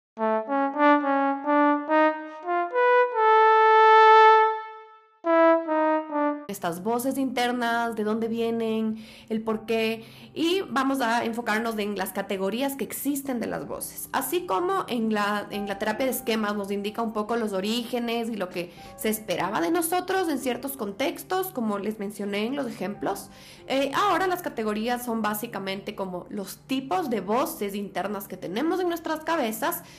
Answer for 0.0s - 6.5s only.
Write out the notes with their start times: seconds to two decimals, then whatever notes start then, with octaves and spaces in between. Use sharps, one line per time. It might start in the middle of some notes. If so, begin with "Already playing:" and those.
0.19 A3
0.48 C#4
0.76 D4
1.03 C#4
1.46 D4
1.89 D#4
2.45 F4
2.73 B4
3.14 A4
5.26 E4
5.68 D#4
6.11 D4